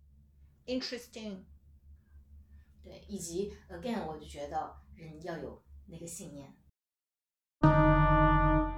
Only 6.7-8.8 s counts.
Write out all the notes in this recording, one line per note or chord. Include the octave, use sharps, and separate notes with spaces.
F1 D3 D#3 D4 D#4